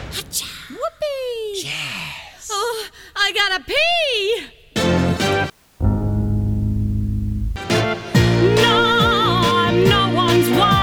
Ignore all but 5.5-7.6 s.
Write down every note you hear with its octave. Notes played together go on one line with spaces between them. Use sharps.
D1 G#1 G#2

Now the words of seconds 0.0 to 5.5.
Whoopee! Yes. Oh, I gotta pee!